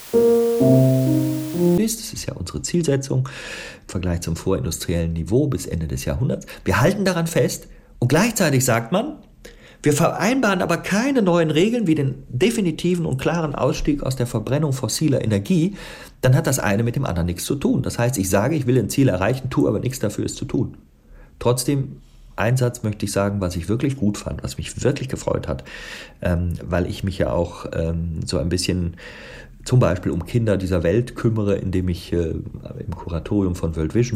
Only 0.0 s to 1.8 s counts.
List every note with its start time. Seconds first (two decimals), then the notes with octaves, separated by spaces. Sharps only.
0.14 A#3
0.60 C3
1.06 D#4
1.54 F3